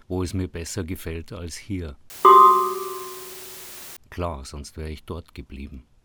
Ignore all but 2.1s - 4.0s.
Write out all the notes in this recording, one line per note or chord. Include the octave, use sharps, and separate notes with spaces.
F#4 G4 C6 D6 D#6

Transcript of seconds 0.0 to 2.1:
wo es mir besser gefällt als hier.